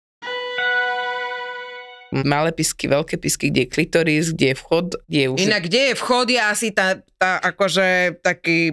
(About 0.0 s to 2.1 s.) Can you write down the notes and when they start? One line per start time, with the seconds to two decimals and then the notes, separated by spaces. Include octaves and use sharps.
0.22 B4
0.58 F#5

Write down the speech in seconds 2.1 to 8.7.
malé pisky, veľké pisky, kde je klitoris, kde je vchod, kde je už... Inak, kde je vchod, je asi tá, tá akože taký